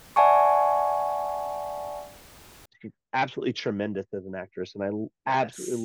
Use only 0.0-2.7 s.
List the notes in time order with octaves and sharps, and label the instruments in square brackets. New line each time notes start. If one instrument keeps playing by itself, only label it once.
[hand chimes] D5 E5 F#5 G#5 A5 C#6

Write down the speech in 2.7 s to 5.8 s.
she's absolutely tremendous as an actress, and I absolutely Yes.